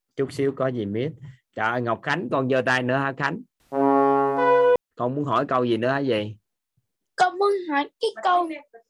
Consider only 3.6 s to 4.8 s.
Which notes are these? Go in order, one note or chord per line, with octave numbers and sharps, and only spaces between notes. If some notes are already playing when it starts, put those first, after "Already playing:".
C#3
B4